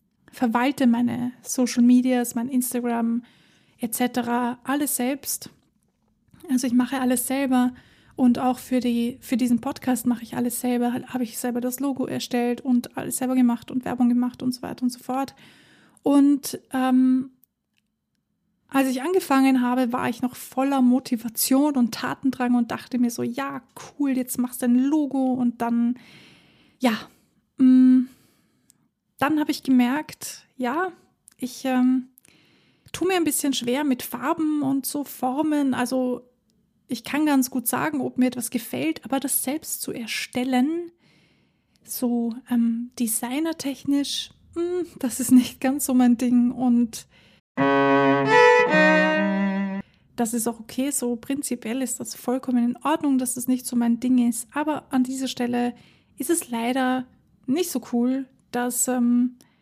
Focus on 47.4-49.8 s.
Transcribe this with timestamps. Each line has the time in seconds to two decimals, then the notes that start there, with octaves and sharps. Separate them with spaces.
47.58 C#3
48.27 A4 B4
48.70 F#3 D#4
49.16 G3